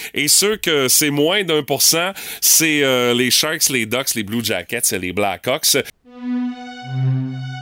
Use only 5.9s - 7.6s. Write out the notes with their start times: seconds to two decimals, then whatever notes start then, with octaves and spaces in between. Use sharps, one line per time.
6.03 B3
6.39 F#5
6.81 C3
7.23 F#5